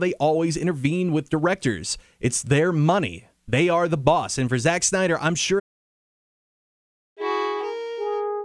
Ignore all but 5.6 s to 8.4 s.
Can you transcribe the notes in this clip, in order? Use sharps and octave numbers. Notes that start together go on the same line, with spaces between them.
E4 F#4 G#4
A#4
G#4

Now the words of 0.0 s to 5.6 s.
they always intervene with directors. It's their money. They are the boss. And for Zack Snyder, I'm sure